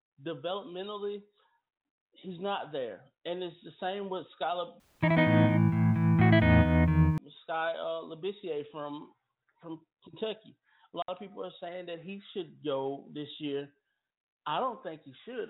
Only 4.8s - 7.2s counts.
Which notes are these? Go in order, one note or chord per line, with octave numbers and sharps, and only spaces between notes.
E3 D#4
E4
B3 D#4
A2
E3
A2
E3
A2 F#4
E4
E2 B3 D#4
E2
D#3